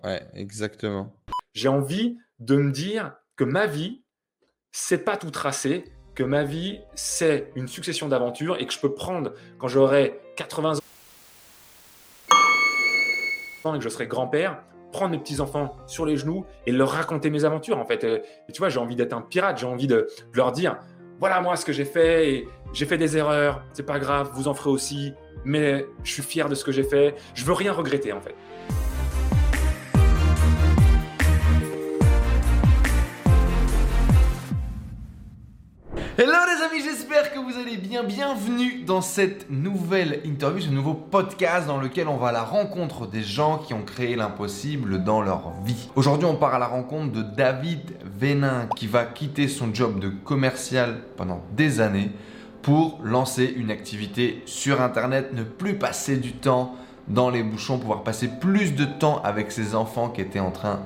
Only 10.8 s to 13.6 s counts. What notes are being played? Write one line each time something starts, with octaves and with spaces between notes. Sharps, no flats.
D6 C#7